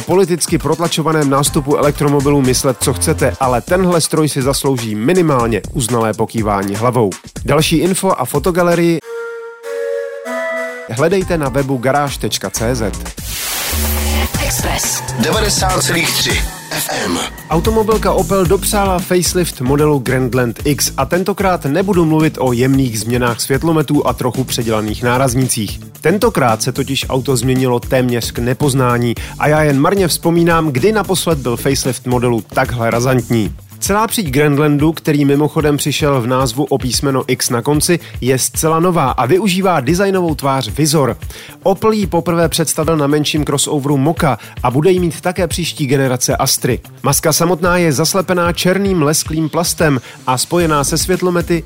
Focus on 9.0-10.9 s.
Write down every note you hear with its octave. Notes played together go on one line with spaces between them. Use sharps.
A#4
A#4 C#5
B3 E5
B4